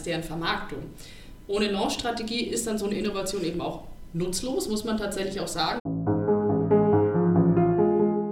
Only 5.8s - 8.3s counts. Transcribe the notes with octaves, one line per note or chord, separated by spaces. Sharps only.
A1
G#2
G#3
A1
G#3
G#2
F3
A1
F4
G#3
G#3